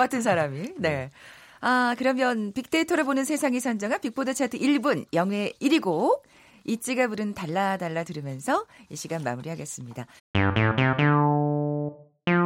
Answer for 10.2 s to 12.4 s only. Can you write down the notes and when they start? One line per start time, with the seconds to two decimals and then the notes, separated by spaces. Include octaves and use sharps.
10.35 G2
10.56 A2
10.78 C3
10.98 D3
12.27 F3